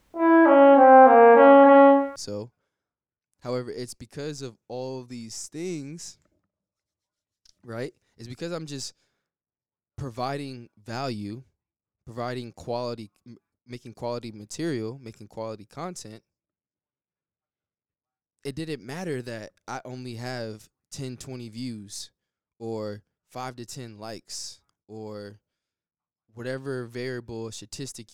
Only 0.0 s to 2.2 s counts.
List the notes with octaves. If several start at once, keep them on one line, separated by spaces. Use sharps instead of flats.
E4
C#4
C4
A#3
C#4
C#4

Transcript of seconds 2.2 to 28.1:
so. However, it's because of all these things, right? It's because I'm just providing value, providing quality, m- making quality material, making quality content. It didn't matter that I only have 10, 20 views or 5 to 10 likes or whatever variable statistic